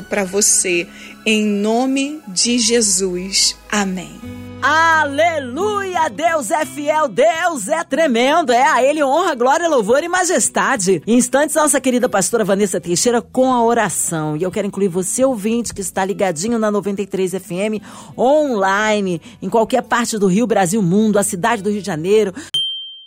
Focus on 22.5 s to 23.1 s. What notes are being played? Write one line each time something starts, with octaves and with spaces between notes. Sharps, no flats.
G7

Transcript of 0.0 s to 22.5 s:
para você. Em nome de Jesus. Amém. Aleluia! Deus é fiel, Deus é tremendo. É a Ele honra, glória, louvor e majestade. Em instantes, nossa querida pastora Vanessa Teixeira com a oração. E eu quero incluir você, ouvinte, que está ligadinho na 93 FM, online, em qualquer parte do Rio, Brasil, mundo, a cidade do Rio de Janeiro,